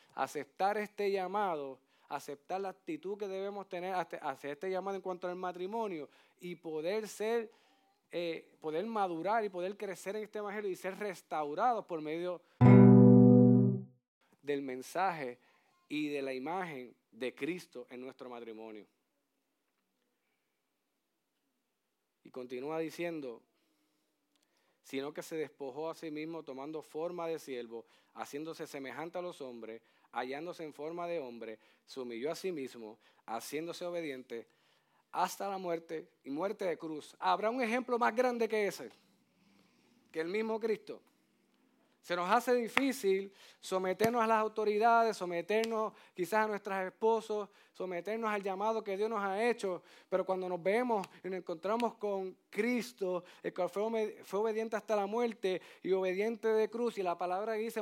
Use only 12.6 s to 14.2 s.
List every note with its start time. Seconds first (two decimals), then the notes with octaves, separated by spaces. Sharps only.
12.61 B2 G3 B3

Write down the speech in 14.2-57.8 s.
del mensaje y de la imagen de Cristo en nuestro matrimonio. Y continúa diciendo, sino que se despojó a sí mismo tomando forma de siervo, haciéndose semejante a los hombres, hallándose en forma de hombre, se humilló a sí mismo, haciéndose obediente hasta la muerte y muerte de cruz. ¿Habrá un ejemplo más grande que ese? Que el mismo Cristo. Se nos hace difícil someternos a las autoridades, someternos quizás a nuestros esposos, someternos al llamado que Dios nos ha hecho, pero cuando nos vemos y nos encontramos con Cristo, el cual fue, obediente hasta la muerte y obediente de cruz, y la palabra dice,